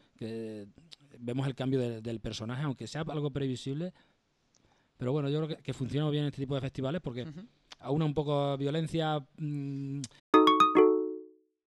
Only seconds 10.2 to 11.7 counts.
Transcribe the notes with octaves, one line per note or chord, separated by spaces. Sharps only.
D#4 F#4 A4 D#6
C#6
D#6
D#4 F#4 A4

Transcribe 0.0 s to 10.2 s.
que vemos el cambio de- del personaje, aunque sea algo previsible. Pero bueno, yo creo que, que funciona bien este tipo de festivales porque aúna un poco violencia, mm,